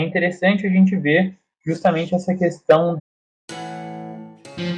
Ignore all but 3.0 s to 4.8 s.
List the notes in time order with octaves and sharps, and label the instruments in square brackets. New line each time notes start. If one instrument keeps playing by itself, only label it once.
[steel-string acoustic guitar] A2 E3 F#5
C#3
[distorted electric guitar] F3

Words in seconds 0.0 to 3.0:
interessante a gente ver justamente essa questão